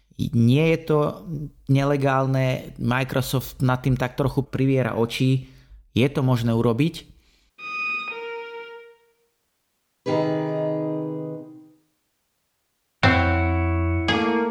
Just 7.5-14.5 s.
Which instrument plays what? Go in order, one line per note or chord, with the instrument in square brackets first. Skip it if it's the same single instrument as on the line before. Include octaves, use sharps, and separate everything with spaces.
[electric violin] D#6
A#4
[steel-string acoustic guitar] C3 D#3 D#4 G#4 B4
[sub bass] F2 [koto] C4 [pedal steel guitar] E4 C#5 F#5
[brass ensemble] A3 A#3 [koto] G#4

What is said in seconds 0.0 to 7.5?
nie je to nelegálne, Microsoft nad tým tak trochu priviera oči, je to možné urobiť,